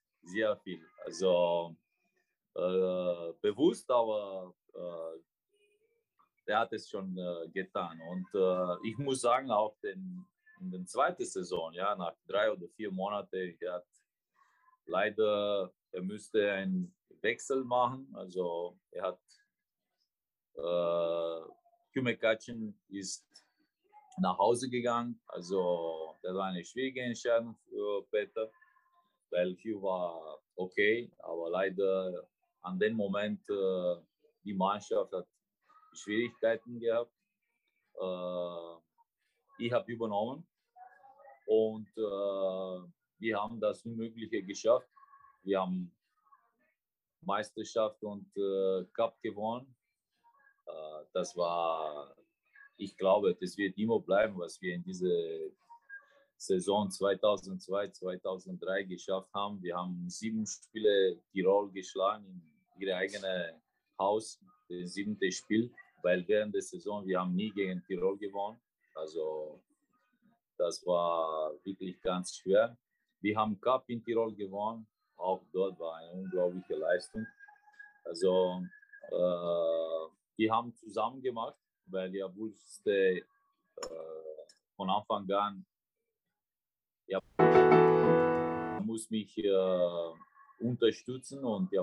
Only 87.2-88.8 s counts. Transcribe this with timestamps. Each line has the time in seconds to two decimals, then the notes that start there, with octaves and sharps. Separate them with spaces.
87.39 E3 B3 F#4 A4
87.55 F#4 A4
87.71 E3 B3 F#4 A4
88.03 E3 B3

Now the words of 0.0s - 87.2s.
sehr viel. Also äh, bewusst, aber äh, er hat es schon äh, getan. Und äh, ich muss sagen, auch den, in der zweiten Saison, ja, nach drei oder vier Monaten, er hat leider, er müsste einen Wechsel machen. Also er hat äh, Kümekatschen ist nach Hause gegangen. Also das war eine schwierige Entscheidung für Peter, weil Hugh war okay, aber leider an dem Moment äh, die Mannschaft hat Schwierigkeiten gehabt. Äh, ich habe übernommen und äh, wir haben das Unmögliche geschafft. Wir haben Meisterschaft und äh, Cup gewonnen. Das war, ich glaube, das wird immer bleiben, was wir in dieser Saison 2002, 2003 geschafft haben. Wir haben sieben Spiele Tirol geschlagen in ihr eigenes Haus, das siebte Spiel, weil während der Saison wir haben nie gegen Tirol gewonnen. Also das war wirklich ganz schwer. Wir haben Cup in Tirol gewonnen, auch dort war eine unglaubliche Leistung. Also äh, die haben zusammen gemacht, weil er wusste äh, von Anfang an, er